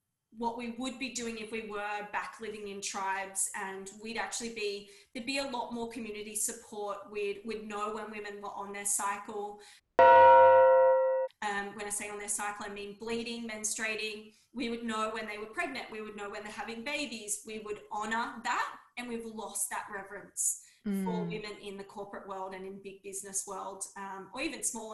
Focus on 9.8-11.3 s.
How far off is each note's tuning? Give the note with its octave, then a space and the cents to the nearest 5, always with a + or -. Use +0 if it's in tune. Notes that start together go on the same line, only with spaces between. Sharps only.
C5 +0 F5 -40 A#5 +25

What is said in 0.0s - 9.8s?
what we would be doing if we were back living in tribes and we'd actually be there'd be a lot more community support. We'd we'd know when women were on their cycle.